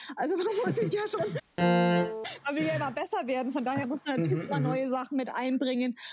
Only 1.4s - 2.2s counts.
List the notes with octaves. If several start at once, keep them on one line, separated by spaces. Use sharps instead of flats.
F3 A#3
A3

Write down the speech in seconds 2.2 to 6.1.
man will ja immer besser werden, von daher muss man natürlich mhm, immer mhm. neue Sachen mit einbringen